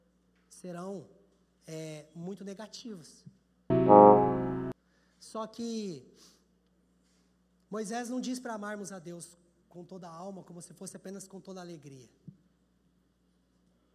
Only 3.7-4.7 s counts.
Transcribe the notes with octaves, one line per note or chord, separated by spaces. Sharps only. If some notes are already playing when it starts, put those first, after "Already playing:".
Already playing: C3 F#3 E4
G#2